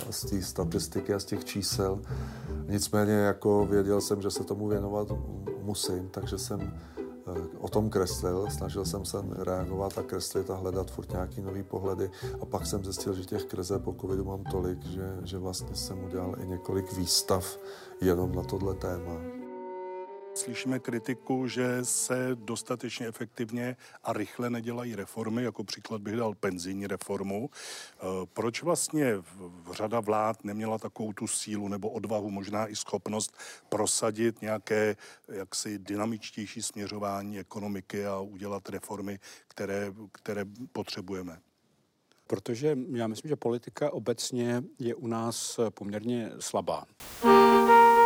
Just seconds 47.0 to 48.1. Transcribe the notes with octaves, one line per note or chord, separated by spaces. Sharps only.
A#3 G4
A#4